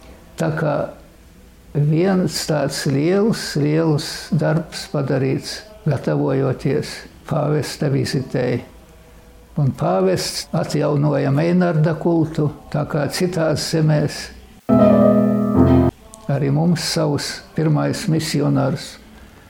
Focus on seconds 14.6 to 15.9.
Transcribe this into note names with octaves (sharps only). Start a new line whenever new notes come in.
B2 G#3 E5
D#5
D5
D#5
F2 C3 F3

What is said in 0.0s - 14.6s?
tā kā viens tāds liels, liels darbs padarīts, gatavojoties pāvesta vizitei. Un pāvests atjaunoja Meinarda kultu, tā kā citās zemēs